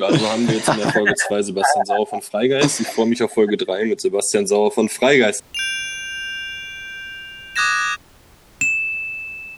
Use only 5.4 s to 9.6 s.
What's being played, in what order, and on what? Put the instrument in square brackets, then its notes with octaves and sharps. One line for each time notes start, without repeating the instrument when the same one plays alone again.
[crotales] G6 D7 F7
D6 D#6 F#6 G#6 A#6 E7
[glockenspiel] E7